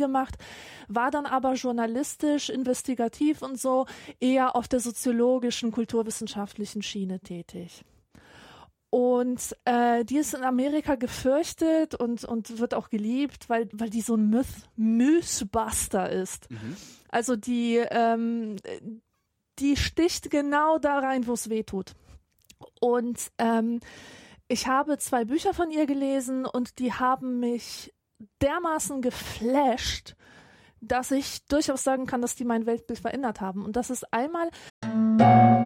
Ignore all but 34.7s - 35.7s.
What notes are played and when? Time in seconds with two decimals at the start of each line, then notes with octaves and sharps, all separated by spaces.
34.83 A3
35.19 A#2 A#3 G4 C#5 F#5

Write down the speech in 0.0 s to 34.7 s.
gemacht, war dann aber journalistisch, investigativ und so eher auf der soziologischen, kulturwissenschaftlichen Schiene tätig. Und äh, die ist in Amerika gefürchtet und, und wird auch geliebt, weil, weil die so ein Myth, Mythbuster ist. Also die, ähm, die sticht genau da rein, wo es weh tut. Und ähm, ich habe zwei Bücher von ihr gelesen und die haben mich dermaßen geflasht, dass ich durchaus sagen kann, dass die mein Weltbild verändert haben. Und das ist einmal